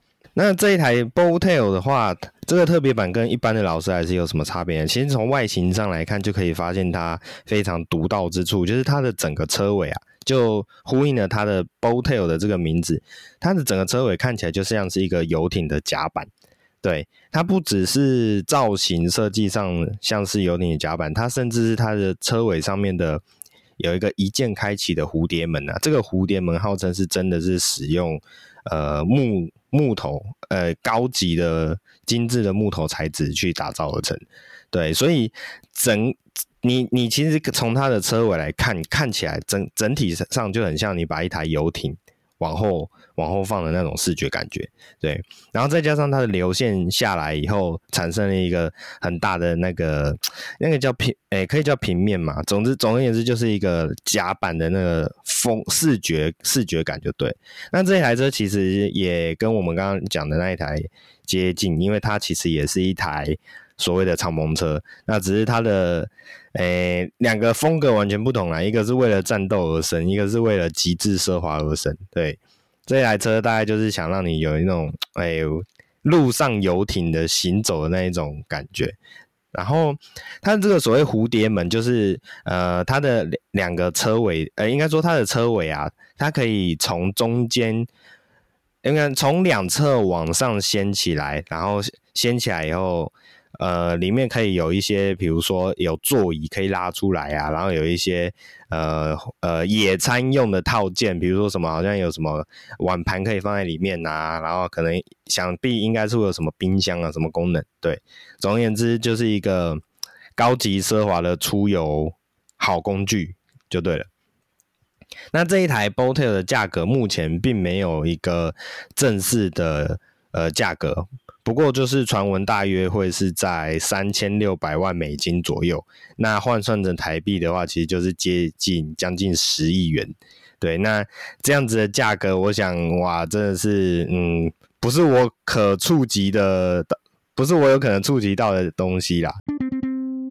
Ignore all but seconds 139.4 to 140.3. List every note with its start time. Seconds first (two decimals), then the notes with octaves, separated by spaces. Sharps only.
139.48 D4
139.60 C4
139.72 C4
139.83 C4